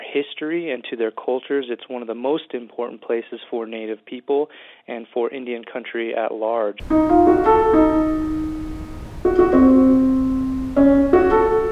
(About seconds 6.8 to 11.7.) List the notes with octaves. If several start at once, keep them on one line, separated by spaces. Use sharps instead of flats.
D#4
F4
F#4
A4
D#4
F#4
F#4
C4
C#4
F#4
A4